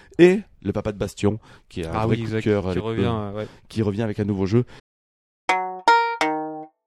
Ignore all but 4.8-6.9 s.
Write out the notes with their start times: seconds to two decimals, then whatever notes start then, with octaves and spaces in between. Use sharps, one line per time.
5.49 F#3
5.88 A#4
6.21 D#3